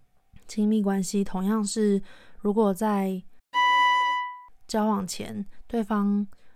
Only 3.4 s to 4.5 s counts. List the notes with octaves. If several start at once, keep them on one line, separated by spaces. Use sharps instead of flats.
B5